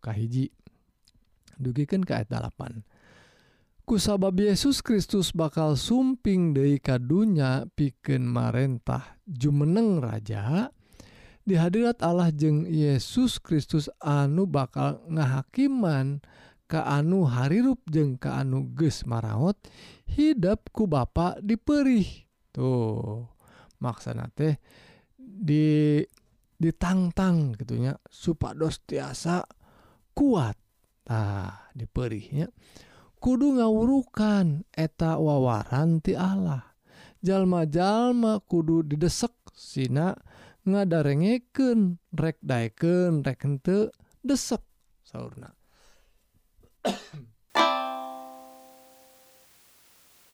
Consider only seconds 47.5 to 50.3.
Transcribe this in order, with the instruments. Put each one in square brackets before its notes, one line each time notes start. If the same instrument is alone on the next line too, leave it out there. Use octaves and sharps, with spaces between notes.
[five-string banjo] C4 E4 D5 A5